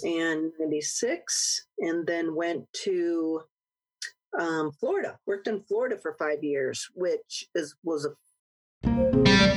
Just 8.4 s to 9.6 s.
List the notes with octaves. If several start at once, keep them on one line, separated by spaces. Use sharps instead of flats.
D#1 C2 A#3
C5
A1 C3 C4 G#4
G3
D#1 C2 A3 D5